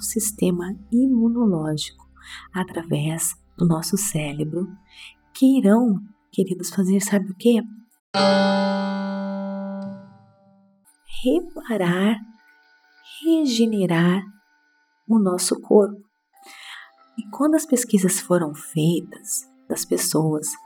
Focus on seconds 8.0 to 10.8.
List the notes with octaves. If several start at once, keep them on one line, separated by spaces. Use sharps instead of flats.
G3 D4 G#4